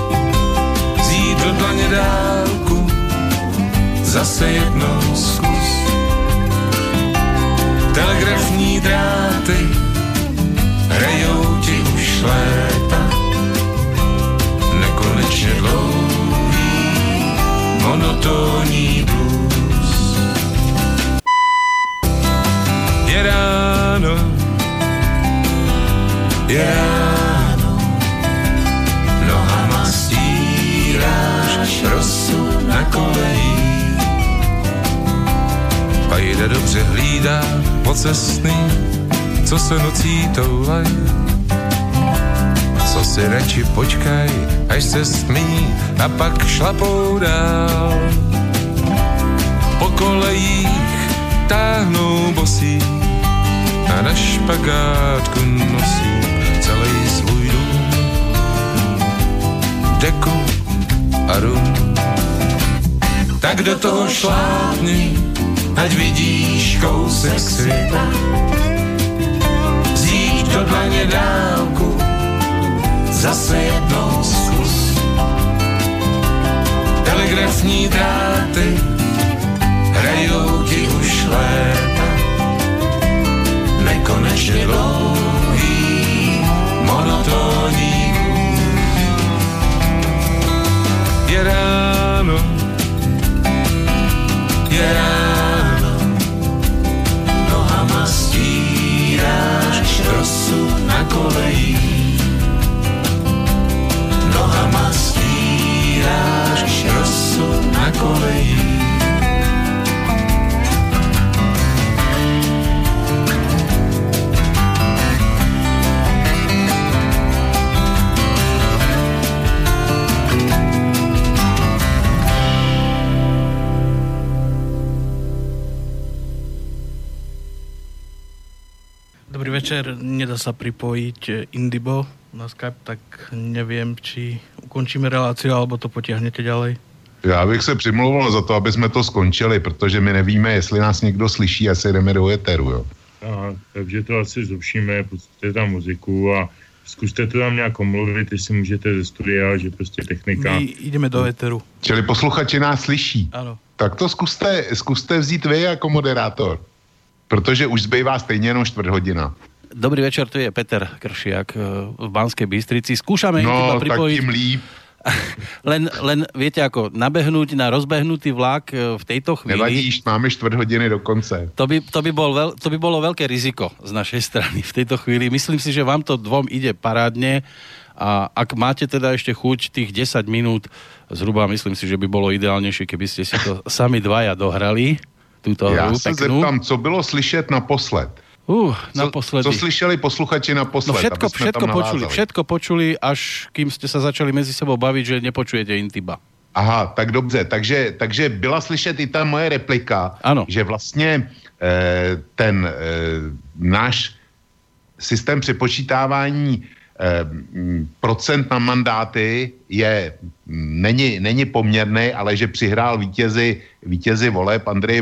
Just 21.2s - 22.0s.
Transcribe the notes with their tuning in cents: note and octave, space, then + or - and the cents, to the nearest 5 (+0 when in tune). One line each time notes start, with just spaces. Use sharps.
B5 +15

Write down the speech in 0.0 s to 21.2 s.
Zít do dlaně dálku, zase jednou zkus. Telegrafní dráty hrajou ti už léta, nekonečně dlouhý, monotónní blues.